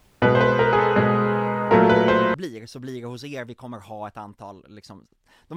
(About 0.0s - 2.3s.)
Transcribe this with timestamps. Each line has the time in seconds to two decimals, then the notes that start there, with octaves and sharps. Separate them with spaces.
0.22 B2 G#3 B4
0.35 C5
0.41 B4
0.59 A#4
0.73 G#4
0.78 A4
0.96 B2 G#3
1.71 A#2 F#3 A3 A#4
1.89 B4
2.08 C5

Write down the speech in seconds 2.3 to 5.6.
blir, så blir det hos er vi kommer ha ett antal, liksom, de